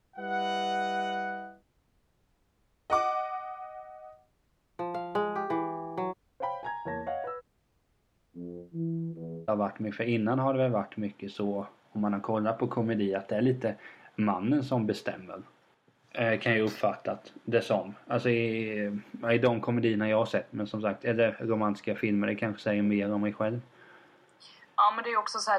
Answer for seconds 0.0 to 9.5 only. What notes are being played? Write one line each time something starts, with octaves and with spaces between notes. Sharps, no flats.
G3 E4 B4 D#5 F#5
D#5 F#5 D6
F3
F5
G#3
G4
E3
F#3
C5 C#5 F5 G5 B5
G#5 A#5 G#6
E2 A#3 C#5 A5 A#6
C#5 D#5 F5 F#5
B4 E6
F2
E3
E2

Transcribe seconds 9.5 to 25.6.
har varit mycket. För innan har det väl varit mycket så om man har kollat på komedi att det är lite mannen som bestämmer. Eh, Kan jag uppfatta det som. Alltså i, i de komedierna jag har sett. Men som sagt, det romantiska filmer det kanske säger mer om mig själv. Ja, men det är också så här